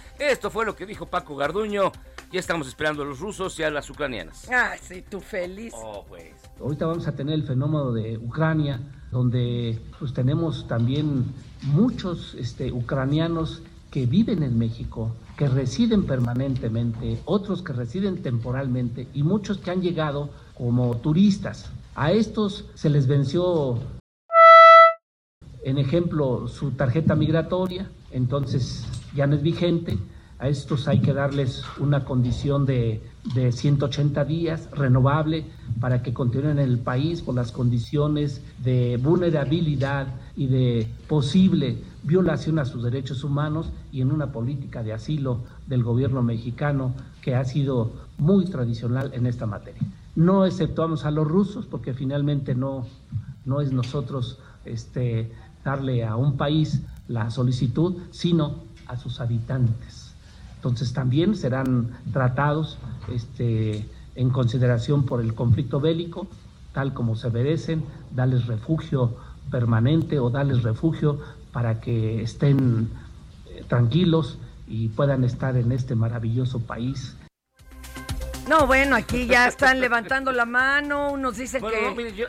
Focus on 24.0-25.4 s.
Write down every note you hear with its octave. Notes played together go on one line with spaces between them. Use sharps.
E5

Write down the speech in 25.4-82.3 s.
en ejemplo, su tarjeta migratoria, entonces ya no es vigente. A estos hay que darles una condición de, de 180 días renovable para que continúen en el país por las condiciones de vulnerabilidad y de posible violación a sus derechos humanos y en una política de asilo del gobierno mexicano que ha sido muy tradicional en esta materia. No exceptuamos a los rusos porque finalmente no, no es nosotros este, darle a un país la solicitud, sino a sus habitantes. Entonces también serán tratados este, en consideración por el conflicto bélico, tal como se merecen, darles refugio permanente o darles refugio para que estén eh, tranquilos y puedan estar en este maravilloso país. No, bueno, aquí ya están levantando la mano, unos dicen Bueno, que no, mire, yo-